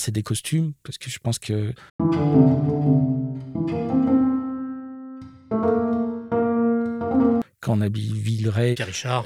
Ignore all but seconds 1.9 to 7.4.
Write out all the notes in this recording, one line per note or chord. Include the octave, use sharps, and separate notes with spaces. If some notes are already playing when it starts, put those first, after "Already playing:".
E3
D3
C3
D3
D3
C3
E3
A#3
C4
C4
A3
A#3
A#3
A#3
C4
A#3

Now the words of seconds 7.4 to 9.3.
quand on habille Villeray, Pierre Richard.